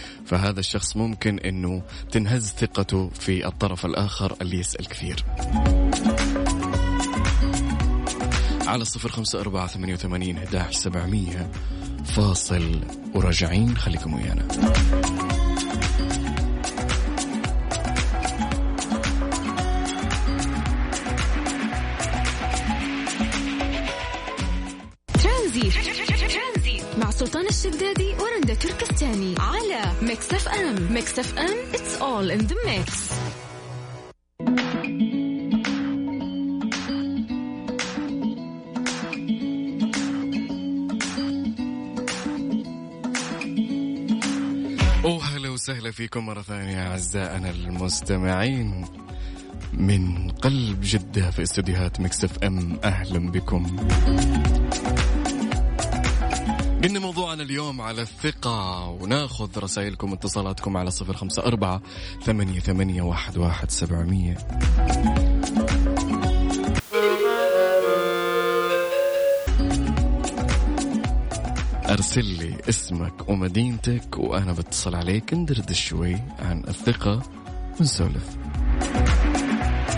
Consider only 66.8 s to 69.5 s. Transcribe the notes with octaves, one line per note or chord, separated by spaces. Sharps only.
G#3 A#4
G#4
F#4
G#4
A#3
C#5
F#3
F3 A#4
C5
C#5
C#5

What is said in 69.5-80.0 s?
أرسل لي اسمك ومدينتك وأنا بتصل عليك. ندردش شوي عن الثقة ونسولف.